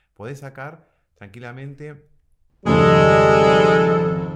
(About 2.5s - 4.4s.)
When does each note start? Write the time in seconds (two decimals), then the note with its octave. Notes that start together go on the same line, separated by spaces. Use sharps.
2.65 G#1 F2 C#3 G3 G#3 A4